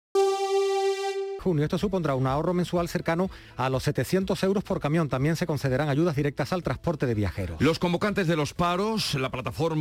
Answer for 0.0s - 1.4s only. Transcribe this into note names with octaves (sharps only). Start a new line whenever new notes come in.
G4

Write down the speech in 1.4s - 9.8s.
junio. Esto supondrá un ahorro mensual cercano a los 700 euros por camión. También se concederán ayudas directas al transporte de viajeros. Los convocantes de los paros, la plataforma